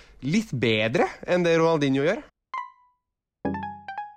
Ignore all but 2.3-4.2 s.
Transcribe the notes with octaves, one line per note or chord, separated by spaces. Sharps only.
C6
B5
F#2 C#3 E3 G3 G#5
A5
G#5
G5
G#5